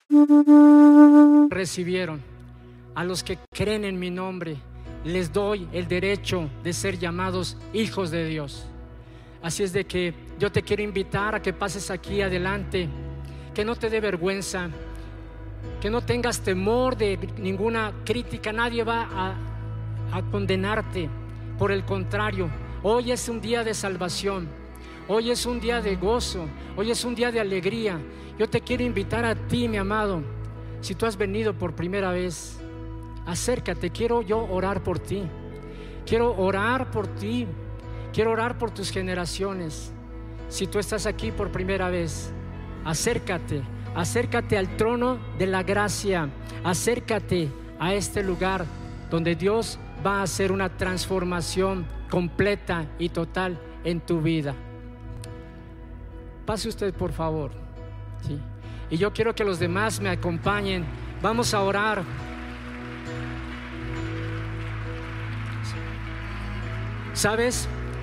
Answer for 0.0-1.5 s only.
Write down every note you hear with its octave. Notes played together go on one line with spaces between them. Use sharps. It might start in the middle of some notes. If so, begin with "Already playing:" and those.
D4
D4
D4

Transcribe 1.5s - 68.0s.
recibieron, a los que creen en mi nombre, les doy el derecho de ser llamados hijos de Dios. Así es de que yo te quiero invitar a que pases aquí adelante, que no te dé vergüenza, que no tengas temor de ninguna crítica, nadie va a, a condenarte. Por el contrario, hoy es un día de salvación, hoy es un día de gozo, hoy es un día de alegría. Yo te quiero invitar a ti, mi amado, si tú has venido por primera vez, acércate, quiero yo orar por ti. Quiero orar por ti, quiero orar por tus generaciones. Si tú estás aquí por primera vez, acércate, acércate al trono de la gracia, acércate a este lugar donde Dios va a hacer una transformación completa y total en tu vida. Pase usted, por favor. Y yo quiero que los demás me acompañen. Vamos a orar. ¿Sabes?